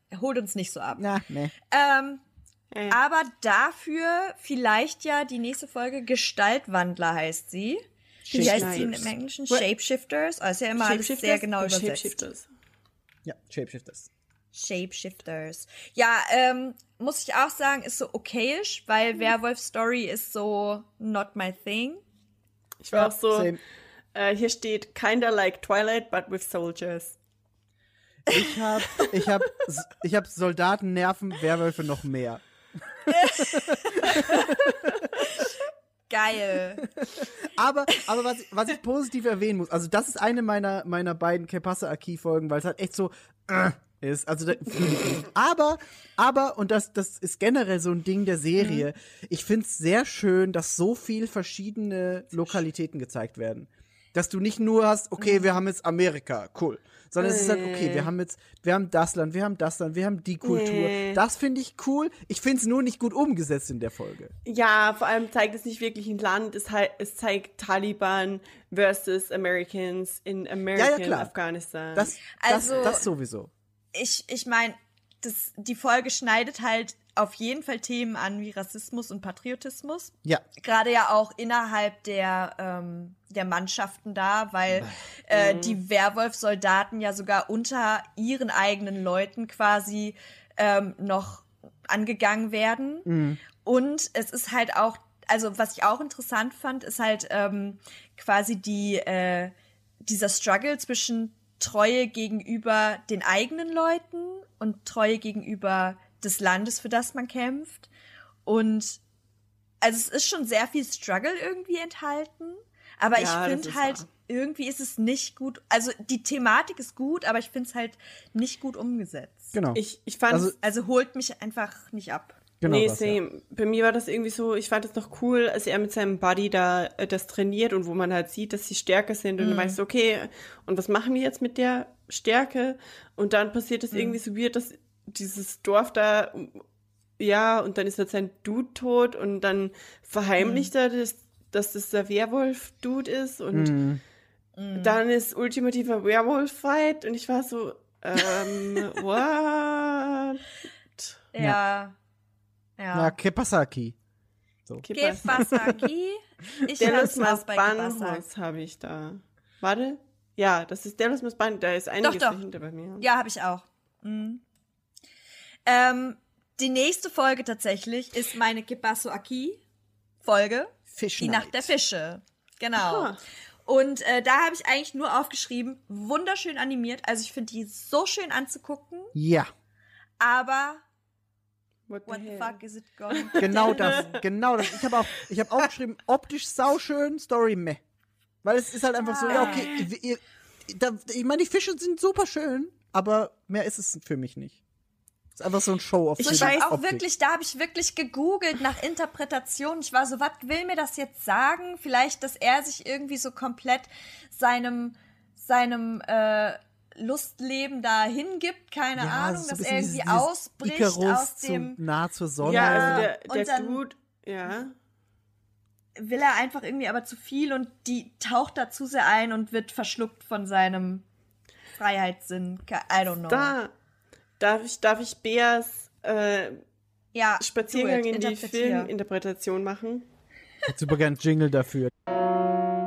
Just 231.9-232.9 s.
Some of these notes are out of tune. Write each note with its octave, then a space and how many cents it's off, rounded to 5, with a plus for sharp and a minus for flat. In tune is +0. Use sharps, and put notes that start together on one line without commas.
F#3 +0 F4 +0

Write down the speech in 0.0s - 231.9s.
holt uns nicht so ab. Na, ne. Ähm, Äh. Aber dafür vielleicht ja die nächste Folge Gestaltwandler heißt sie. Wie heißt sie im. Englischen? What? Shapeshifters. Also ist ja immer alles sehr Shapeshifters genau übersetzt. Shapeshifters? Ja, Shapeshifters. Shapeshifters. Ja, ähm, muss ich auch sagen, ist so okayisch, weil Werwolf Story ist so not my thing. Ich war auch so, äh, hier steht, kinda like Twilight, but with soldiers. Ich hab, ich hab, ich hab Soldaten nerven, Werwölfe noch mehr. Geil. Aber, aber was, ich- was ich positiv erwähnen muss, also das ist eine meiner, meiner beiden Kepassa Aki Folgen, weil es halt echt so, äh, ist. Also, da, aber, aber, und das, das ist generell so ein Ding der Serie. Ich find's sehr schön, dass so viel verschiedene Lokalitäten gezeigt werden. Dass du nicht nur hast, okay, wir haben jetzt Amerika, cool. Sondern es ist halt, okay, wir haben jetzt, wir haben das Land, wir haben das Land, wir haben die Kultur. Nee. Das finde ich cool. Ich find's nur nicht gut umgesetzt in der Folge. Ja, vor allem zeigt es nicht wirklich ein Land, es, halt, es zeigt Taliban versus Americans in American klar. Afghanistan. Das, Also- das, das sowieso. Ich, ich meine, das, die Folge schneidet halt auf jeden Fall Themen an wie Rassismus und Patriotismus. Ja. Gerade ja auch innerhalb der, ähm, der Mannschaften da, weil äh, die Werwolf-Soldaten ja sogar unter ihren eigenen Leuten quasi ähm, noch angegangen werden. Und es ist halt auch, also was ich auch interessant fand, ist halt ähm, quasi die, äh, dieser Struggle zwischen Treue gegenüber den eigenen Leuten und Treue gegenüber des Landes, für das man kämpft. Und also es ist schon sehr viel Struggle irgendwie enthalten, aber Ja, ich finde halt wahr. irgendwie ist es nicht gut. Also die Thematik ist gut, aber ich finde es halt nicht gut umgesetzt. Genau. ich, ich fand Also- Also holt mich einfach nicht ab. Genau nee, das, ja. same. Bei mir war das irgendwie so, ich fand es noch cool, als er mit seinem Buddy da äh, das trainiert und wo man halt sieht, dass sie stärker sind und Mhm. dann weißt du, okay, und was machen wir jetzt mit der Stärke? Und dann passiert Mhm. es irgendwie so weird, dass dieses Dorf da, ja, und dann ist halt sein Dude tot und dann verheimlicht Mhm. er, das, dass das der Werwolf-Dude ist und Mhm. dann ist ultimativer Werwolf-Fight und ich war so, ähm, what? Ja. Ja, Ja. Kepasaki. Kebasaki. Ich Delos hab's auch bei Kebasaki. Bahnhof habe ich da. Warte. Ja, das ist Delos Bahnhof. Da ist einiges doch. dahinter bei mir. Ja, habe ich auch. Mhm. Ähm, die nächste Folge tatsächlich ist meine Kibasu Aki Folge. Fish Die. Nacht der Fische. Genau. Ah. Und äh, da habe ich eigentlich nur aufgeschrieben, wunderschön animiert. Also ich finde die so schön anzugucken, Ja, aber What the, what the hell? fuck is it going? genau das, genau das. Ich habe auch, ich habe auch geschrieben, optisch sauschön, Story meh. Weil es ist halt einfach so, ja, okay, ihr, ihr, da, ich meine, die Fische sind super schön, aber mehr ist es für mich nicht. Es ist einfach so ein Show auf Ich weiß habe auch Optik. wirklich, da habe ich wirklich gegoogelt nach Interpretation. Ich war so, was will mir das jetzt sagen? Vielleicht, dass er sich irgendwie so komplett seinem seinem äh, Lustleben da hingibt, keine Ja, Ahnung, er dieses- irgendwie dieses ausbricht Icarus aus dem zu nah zur Sonne. Ja, also der, und der dann- Dude, ja. will er einfach irgendwie aber zu viel und die taucht da zu sehr ein und wird verschluckt von seinem Freiheitssinn. I don't know. Da darf ich, darf ich Beas äh, ja, Spaziergang it, in die. Filminterpretation machen. Ich super gern Jingle dafür.